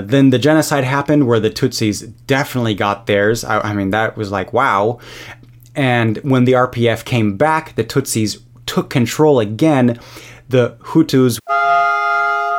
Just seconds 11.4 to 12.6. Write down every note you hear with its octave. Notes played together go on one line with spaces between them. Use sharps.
G#4 F5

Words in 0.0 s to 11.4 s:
then the genocide happened where the Tutsis definitely got theirs. I, I, mean that was like wow. And when the RPF came back, the Tutsis took control again. The Hutus